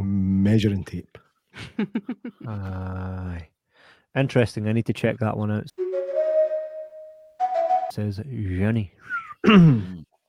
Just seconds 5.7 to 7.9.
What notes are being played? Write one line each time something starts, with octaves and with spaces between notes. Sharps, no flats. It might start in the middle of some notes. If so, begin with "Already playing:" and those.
F#4
C#5
C#5
D#5
F#5
E5
F#5